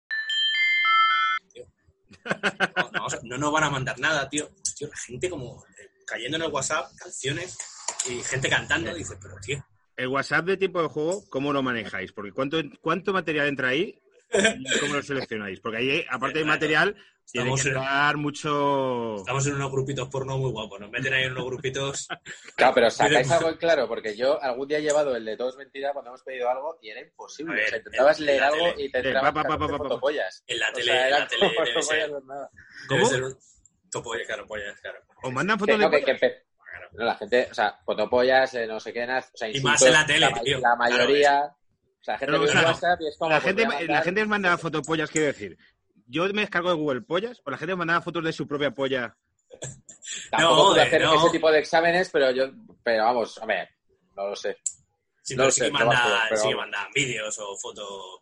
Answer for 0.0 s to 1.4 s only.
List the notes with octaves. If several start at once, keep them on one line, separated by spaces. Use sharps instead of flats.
A6
G7
C7
E6
F#6